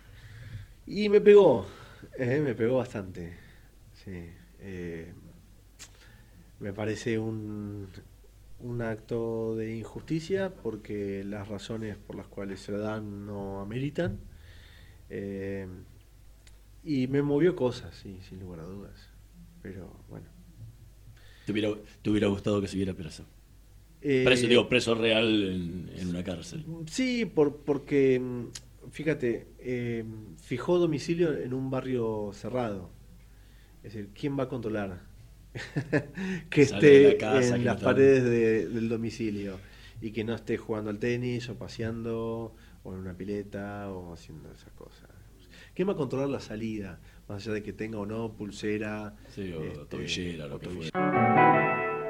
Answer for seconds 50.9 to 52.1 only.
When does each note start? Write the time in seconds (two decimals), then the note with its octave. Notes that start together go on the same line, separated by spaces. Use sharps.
50.95 D3 F#3
51.13 A#2 A3 C4 F#4
51.35 D#3 C4 E4 F#4 B4 C5
51.53 A4 E5